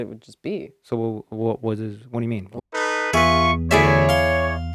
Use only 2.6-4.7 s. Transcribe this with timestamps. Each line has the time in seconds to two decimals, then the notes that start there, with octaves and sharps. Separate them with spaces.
2.73 D#4 A4 B4
3.13 E2 F4 G#4 B4 E5 C#6
3.71 A1 D2 E4 G#4 C#5 D5 E5
4.09 F5 C6